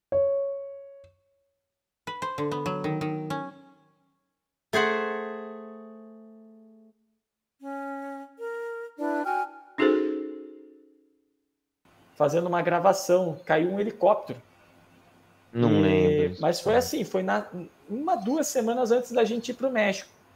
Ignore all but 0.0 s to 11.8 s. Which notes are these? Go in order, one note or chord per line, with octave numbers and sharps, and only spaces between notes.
C#5
B4
C5
D3
B3
F#3
D#3
D#3
C#4
A3 G#4 C5 F#5
C#4
A#4
D4 E4 B4 D5
F#4 G5 G#5 F6
C#4 D#4 F#4 G#4 A4 C5